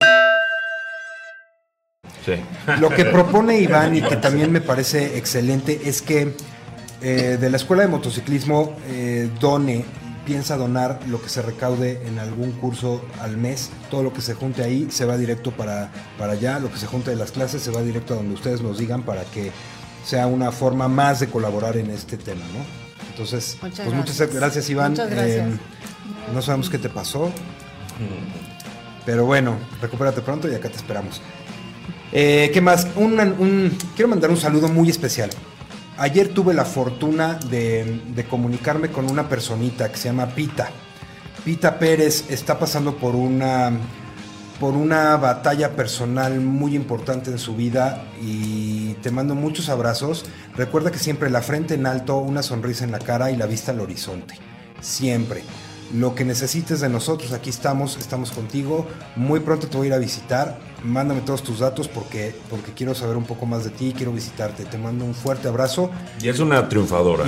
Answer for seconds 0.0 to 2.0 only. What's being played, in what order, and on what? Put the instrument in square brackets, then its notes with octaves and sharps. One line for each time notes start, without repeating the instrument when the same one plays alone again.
[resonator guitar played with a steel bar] E5 [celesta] G6 F7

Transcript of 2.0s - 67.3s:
Sí. Lo que propone Iván y que también me parece excelente es que eh, de la escuela de motociclismo eh, done, piensa donar lo que se recaude en algún curso al mes. Todo lo que se junte ahí se va directo para, para allá. Lo que se junte de las clases se va directo a donde ustedes nos digan para que sea una forma más de colaborar en este tema, ¿no? Entonces, Muchas pues muchas gracias. gracias Iván. Muchas gracias. Eh, no sabemos qué te pasó. Pero bueno, recupérate pronto y acá te esperamos. Eh, ¿Qué más? Quiero mandar un saludo muy especial. Ayer tuve la fortuna de, de comunicarme con una personita que se llama Pita. Pita Pérez está pasando por una, por una batalla personal muy importante en su vida y te mando muchos abrazos. Recuerda que siempre la frente en alto, una sonrisa en la cara y la vista al horizonte. Siempre. Lo que necesites de nosotros, aquí estamos, estamos contigo. Muy pronto te voy a ir a visitar. Mándame todos tus datos porque, porque quiero saber un poco más de ti, quiero visitarte. Te mando un fuerte abrazo Y es una triunfadora.